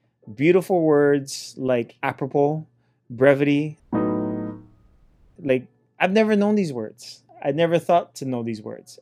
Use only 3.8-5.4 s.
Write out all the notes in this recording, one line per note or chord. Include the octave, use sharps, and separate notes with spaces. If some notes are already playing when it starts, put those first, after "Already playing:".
A2 F#3 B3 D#4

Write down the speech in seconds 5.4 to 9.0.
Like I've never known these words. I never thought to know these words.